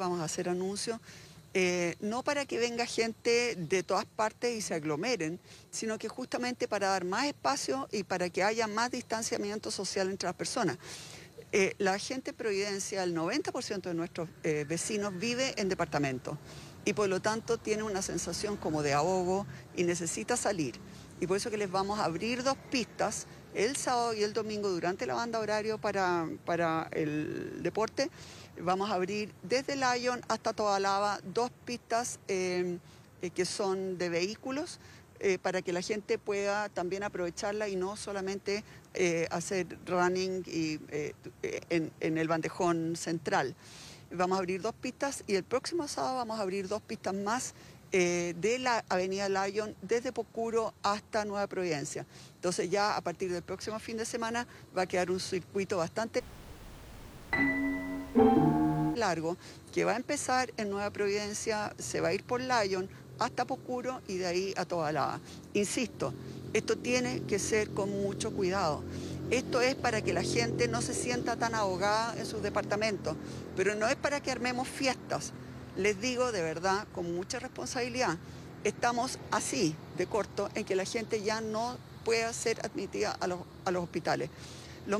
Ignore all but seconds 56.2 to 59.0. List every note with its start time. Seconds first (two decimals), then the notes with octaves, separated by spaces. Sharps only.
57.33 F#2 B6
58.15 A#3 C4 A4 G5
58.36 D#2